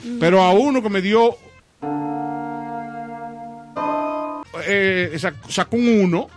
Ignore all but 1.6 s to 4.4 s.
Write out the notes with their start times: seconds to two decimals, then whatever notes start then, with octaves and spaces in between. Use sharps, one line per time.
1.82 D3 A#3
3.76 D4 E4 C5 D#5